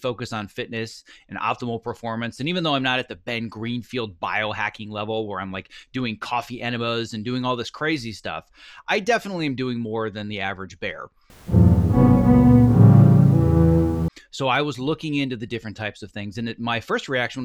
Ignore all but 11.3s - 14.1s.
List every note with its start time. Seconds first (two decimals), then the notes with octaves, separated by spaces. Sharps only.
11.49 E2 G2 A#2 F3
11.91 F#1 G#2 C3 B3 C#4
12.21 C#2 A#2 B3
12.67 A2 C#3 F3 G3
13.29 E2 E3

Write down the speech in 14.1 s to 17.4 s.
So I was looking into the different types of things, and it, my first reaction